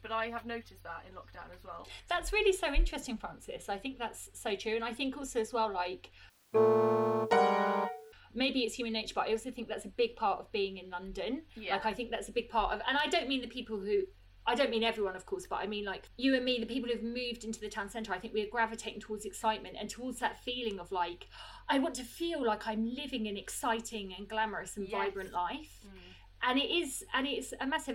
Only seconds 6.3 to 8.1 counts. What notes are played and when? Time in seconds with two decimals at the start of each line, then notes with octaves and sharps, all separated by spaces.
6.54 A#2 A3 A4
7.31 G3 G#3 A#4 F#5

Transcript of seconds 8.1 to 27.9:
maybe it's human nature, but I also think that's a big part of being in London. Yeah. Like I think that's a big part of and I don't mean the people who I don't mean everyone, of course, but I mean like you and me, the people who've moved into the town centre. I think we're gravitating towards excitement and towards that feeling of like, I want to feel like I'm living an exciting and glamorous and Yes. vibrant life. Mm. And it is, and it's a massive.